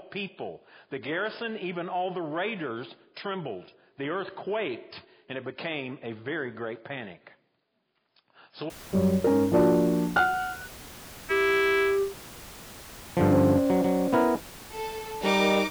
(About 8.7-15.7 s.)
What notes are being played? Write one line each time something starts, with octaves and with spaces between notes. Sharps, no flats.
F#2 G3
G#2 C#4 A#4
F3 A#3 D4 F#4
F#5 F6 F#6
E4 G4
G2 D3 F3
C#4 C5 D5
F#3
F#3
B3 E4 A#4
A4
G3 D#4 A#4 D6